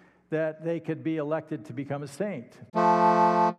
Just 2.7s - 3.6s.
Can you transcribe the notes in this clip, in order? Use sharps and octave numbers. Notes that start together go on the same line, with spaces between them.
F3 A3